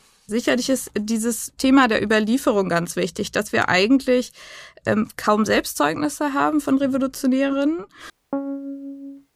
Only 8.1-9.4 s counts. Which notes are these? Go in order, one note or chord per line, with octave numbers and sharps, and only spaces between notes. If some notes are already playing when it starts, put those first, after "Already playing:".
C#4